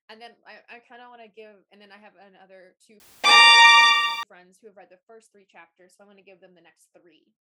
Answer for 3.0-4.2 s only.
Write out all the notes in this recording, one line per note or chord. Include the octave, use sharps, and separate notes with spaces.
A#5 D6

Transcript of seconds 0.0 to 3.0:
And then I, I kind of want to give and then i have another two